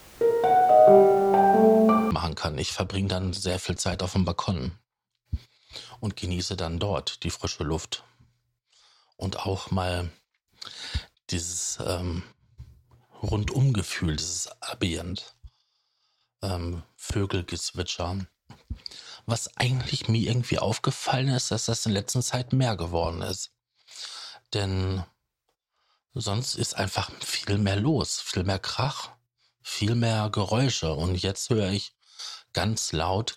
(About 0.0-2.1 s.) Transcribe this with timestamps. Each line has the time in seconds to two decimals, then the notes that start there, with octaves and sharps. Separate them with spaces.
0.21 A#4
0.44 F#5
0.69 D#5
0.87 G3
1.34 G5
1.53 A3
1.89 D6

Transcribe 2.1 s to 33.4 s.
machen kann. Ich verbringe dann sehr viel Zeit auf dem Balkon und genieße dann dort die frische Luft. Und auch mal dieses ähm, Rundumgefühl, dieses Ambient ähm, Vögelgezwitscher. Was eigentlich mir irgendwie aufgefallen ist, dass das in letzter Zeit mehr geworden ist. Denn sonst ist einfach viel mehr los, viel mehr Krach, viel mehr Geräusche. Und jetzt höre ich ganz laut,